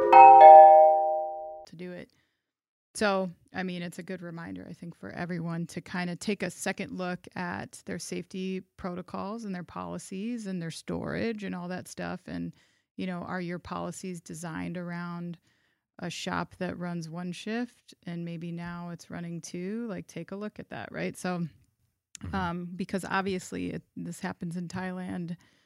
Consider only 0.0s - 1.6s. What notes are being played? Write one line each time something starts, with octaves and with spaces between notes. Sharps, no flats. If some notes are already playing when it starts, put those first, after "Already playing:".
Already playing: F4 G#4 C5
G5 A#5
D#5 G5